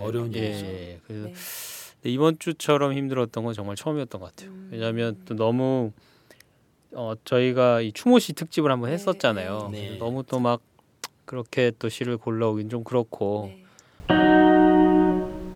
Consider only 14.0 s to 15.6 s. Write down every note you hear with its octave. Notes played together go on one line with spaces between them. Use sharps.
F#3 D#4